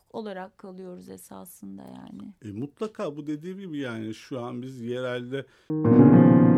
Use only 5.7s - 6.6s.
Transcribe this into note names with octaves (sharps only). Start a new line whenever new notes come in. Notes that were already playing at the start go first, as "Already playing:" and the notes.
Already playing: D#3
A#2
B2
C#3
D#3
F3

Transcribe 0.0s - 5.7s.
olarak kalıyoruz esasında yani. E, mutlaka bu dediğim gibi yani şu an biz yerelde